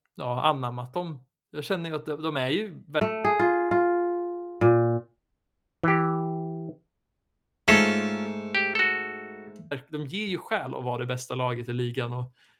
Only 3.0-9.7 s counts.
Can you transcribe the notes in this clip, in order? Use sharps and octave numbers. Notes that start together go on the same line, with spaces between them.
A3
G#4
F4
F4
A#2
E3 G4
G#2 A3 C#4 F4 A4
G4
F#4 A4